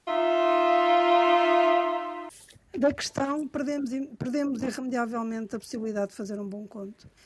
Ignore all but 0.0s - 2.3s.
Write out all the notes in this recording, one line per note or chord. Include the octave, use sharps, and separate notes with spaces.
D#4 F4 E5